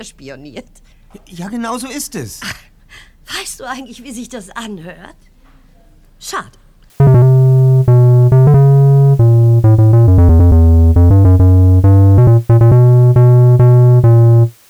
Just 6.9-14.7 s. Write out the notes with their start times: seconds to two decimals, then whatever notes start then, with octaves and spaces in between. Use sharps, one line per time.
7.00 C#3
7.07 C3
7.14 B2
7.22 C3
7.88 B2
8.32 C3
8.47 D3
8.54 C#3
9.19 A#2
9.64 A2
9.78 A2
9.93 A#2
10.08 F#2
10.18 F2
10.29 E2
10.40 F2
10.52 E2
10.96 F2
11.10 G2
11.25 F#2
11.39 F#2
11.84 G2
12.18 B2
12.27 A#2
12.49 A#2
12.61 A#2
12.71 B2
13.16 B2
13.59 B2
14.04 A#2